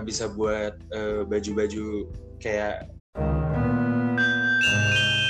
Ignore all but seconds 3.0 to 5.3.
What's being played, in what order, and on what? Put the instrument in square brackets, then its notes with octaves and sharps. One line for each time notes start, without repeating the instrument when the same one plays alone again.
[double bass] C#2 D#3
A#2 B3
[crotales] G6
[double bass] C2 G#2 [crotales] E7 F7
[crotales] D#7 G7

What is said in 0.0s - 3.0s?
bisa buat eh, baju-baju kayak